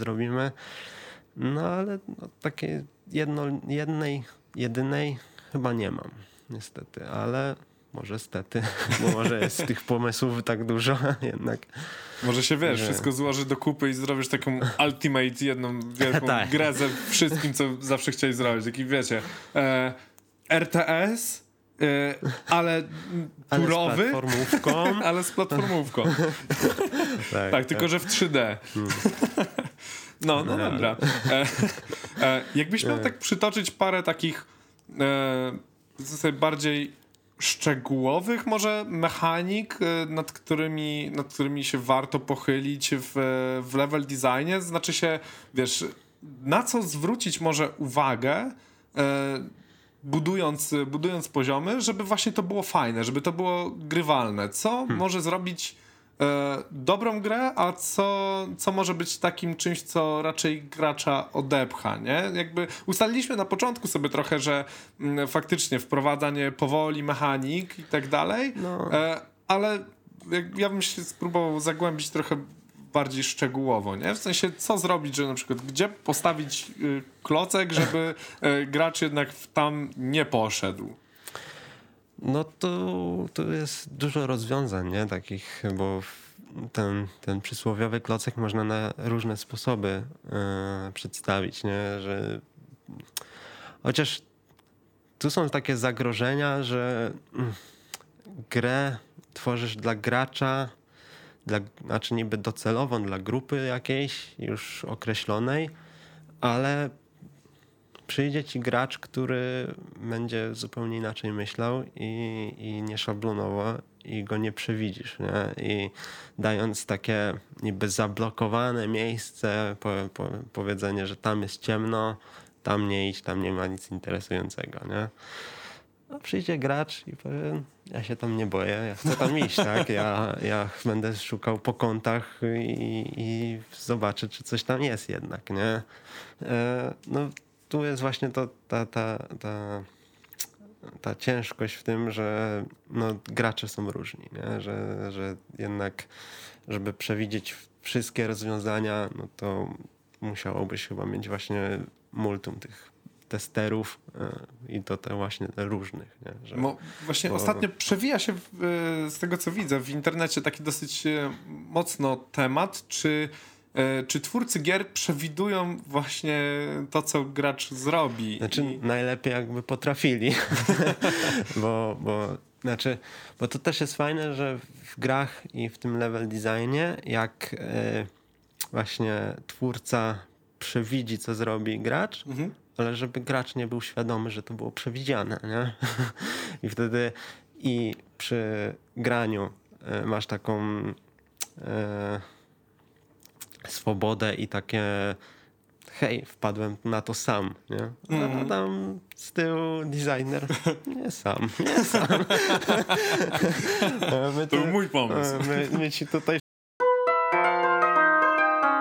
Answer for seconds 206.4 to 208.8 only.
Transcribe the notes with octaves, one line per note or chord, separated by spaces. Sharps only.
B4
E5
F3
F5
C5
D#5
D#4
C5
G5
C#4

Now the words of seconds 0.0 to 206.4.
zrobimy. No ale no, takie jedno, jednej, jedynej chyba nie mam, niestety, ale może stety, bo może jest tych pomysłów tak dużo jednak. Może się, wiesz, Że- wszystko złoży do kupy i zrobisz taką ultimate, jedną wielką Tak. grę ze wszystkim, co zawsze chciałeś zrobić. Taki, wiecie, e, RTS, e, ale mm, Ale z turowy, platformówką. ale z platformówką. tak, Tak, tylko że w 3D. No, no No, dobra. E, e, jakbyś miał tak przytoczyć parę takich e, bardziej szczegółowych może mechanik, e, nad którymi, nad którymi się warto pochylić w, w level designie, znaczy się, wiesz, na co zwrócić może uwagę e, budując, budując poziomy, żeby właśnie to było fajne, żeby to było grywalne. Co może zrobić dobrą grę, a co, co może być takim czymś, co raczej gracza odepcha, nie? Jakby ustaliliśmy na początku sobie trochę, że m, mm, faktycznie wprowadzanie powoli mechanik i tak dalej, no. e, ale ja bym się spróbował zagłębić trochę bardziej szczegółowo, nie? W sensie, co zrobić, że na przykład, gdzie postawić y, klocek, żeby y, gracz jednak tam nie poszedł? No to, to jest dużo rozwiązań, nie? Takich, bo ten, ten przysłowiowy klocek można na różne sposoby y, przedstawić, nie? Że chociaż tu są takie zagrożenia, że mm, grę tworzysz dla gracza, dla, znaczy niby docelową dla grupy jakiejś już określonej, ale przyjdzie ci gracz, który będzie zupełnie inaczej myślał i, i nie szablonowo i go nie przewidzisz. Nie? I dając takie niby zablokowane miejsce, po, po, powiedzenie, że tam jest ciemno, tam nie idź, tam nie ma nic interesującego. Nie? no przyjdzie gracz i powie, ja się tam nie boję, ja chcę tam iść, tak? Ja, ja będę szukał po kątach i, i zobaczę, czy coś tam jest jednak, nie? E, no tu jest właśnie to, ta, ta, ta, ta ciężkość w tym, że no, gracze są różni, nie? Że, że jednak, żeby przewidzieć wszystkie rozwiązania, no to musiałobyś chyba mieć właśnie multum tych testerów e, i to te właśnie te różnych. Nie? Że, Mo, właśnie bo... ostatnio przewija się w, e, z tego co widzę w internecie taki dosyć e, mocno temat, czy czy twórcy gier przewidują właśnie to, co gracz zrobi? Znaczy, I... najlepiej jakby potrafili. bo, bo, znaczy, bo to też jest fajne, że w grach i w tym level designie, jak właśnie twórca przewidzi, co zrobi gracz, mhm ale żeby gracz nie był świadomy, że to było przewidziane, nie? I wtedy i przy graniu e, masz taką e, swobodę i takie hej, wpadłem na to sam, nie? A mm. tam z tyłu designer nie sam, nie sam. my to, to był mój pomysł. My, my, ci tutaj